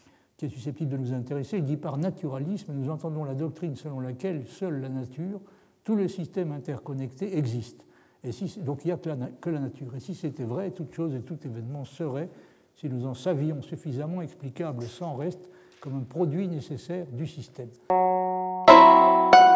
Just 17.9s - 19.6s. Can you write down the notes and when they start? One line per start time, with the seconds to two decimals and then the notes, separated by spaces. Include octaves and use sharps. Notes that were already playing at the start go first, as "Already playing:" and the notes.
Already playing: F#3
18.68 F#3 C4 E4 E5
19.33 F#5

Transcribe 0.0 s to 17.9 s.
est susceptible de nous intéresser. Il dit par naturalisme, nous entendons la doctrine selon laquelle seule la nature, tout le système interconnecté existe. Et donc il n'y a que la, que la, nature. Et si c'était vrai, toute chose et tout événement serait, si nous en savions suffisamment, explicable sans reste comme un produit nécessaire du système.